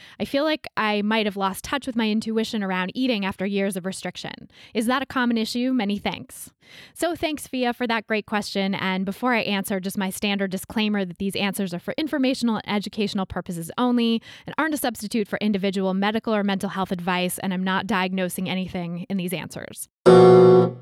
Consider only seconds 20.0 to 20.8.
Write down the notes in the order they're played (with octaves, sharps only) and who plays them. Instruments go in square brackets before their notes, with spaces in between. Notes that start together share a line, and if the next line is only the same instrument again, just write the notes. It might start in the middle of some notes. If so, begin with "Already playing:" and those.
[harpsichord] A#1 B2 [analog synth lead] F#4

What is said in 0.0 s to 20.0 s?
I feel like I might have lost touch with my intuition around eating after years of restriction. Is that a common issue? Many thanks. So, thanks, Fia, for that great question. And before I answer, just my standard disclaimer that these answers are for informational and educational purposes only and aren't a substitute for individual medical or mental health advice, and I'm not diagnosing anything in these answers.